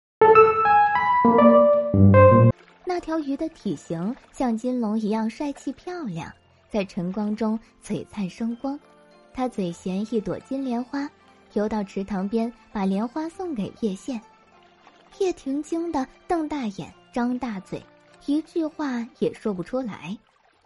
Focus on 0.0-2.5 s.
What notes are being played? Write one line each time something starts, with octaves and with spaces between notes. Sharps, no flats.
A4
E6
G#5
B5
A#3
D5
G2
C5
A#2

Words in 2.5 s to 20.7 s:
那条鱼的体型像金龙一样帅气漂亮，在晨光中璀璨生光。他嘴衔一朵金莲花，游到池塘边，把莲花送给叶县。叶婷惊得瞪大眼，张大嘴，一句话也说不出来。